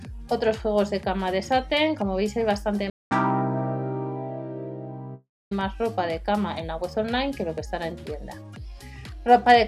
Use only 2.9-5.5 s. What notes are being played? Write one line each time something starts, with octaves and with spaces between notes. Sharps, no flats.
C3 G3 D#4 E4 G4 A#4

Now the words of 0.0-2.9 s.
Otros juegos de cama de satén, como veis hay bastante